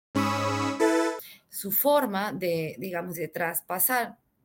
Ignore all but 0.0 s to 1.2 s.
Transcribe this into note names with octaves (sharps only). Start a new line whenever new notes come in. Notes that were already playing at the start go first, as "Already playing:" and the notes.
G#2 C#4 B5 C#6 D#6 E6
E4 A4 B4 A6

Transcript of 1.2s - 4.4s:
su forma de, digamos, de traspasar